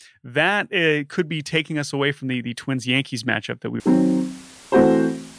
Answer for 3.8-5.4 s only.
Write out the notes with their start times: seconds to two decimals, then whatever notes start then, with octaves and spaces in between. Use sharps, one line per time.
3.86 D#3 F#3 C4
4.72 E3 A3 C4 F#4 C5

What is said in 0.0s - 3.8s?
that uh, could be taking us away from the the Twins Yankees matchup that we